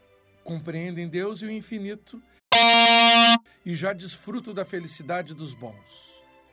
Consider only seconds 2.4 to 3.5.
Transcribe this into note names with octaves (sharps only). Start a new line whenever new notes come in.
A#3 F5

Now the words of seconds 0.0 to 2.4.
Compreendem Deus e o infinito